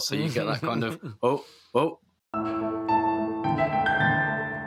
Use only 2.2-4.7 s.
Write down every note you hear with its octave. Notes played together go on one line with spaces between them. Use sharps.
A2 E6
A3
A2 A5
A3
D3 G5
E5
A3 G5
G6
D3 A6
A3